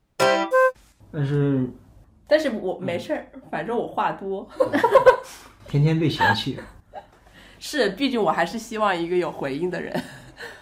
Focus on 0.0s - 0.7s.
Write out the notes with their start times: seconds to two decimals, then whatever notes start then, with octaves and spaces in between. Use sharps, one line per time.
0.20 G3 E4 G4 C5
0.51 C5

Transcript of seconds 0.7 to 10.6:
但是但是我没事儿，反正我话多。天天被嫌弃。是，毕竟我还是希望一个有回应的人。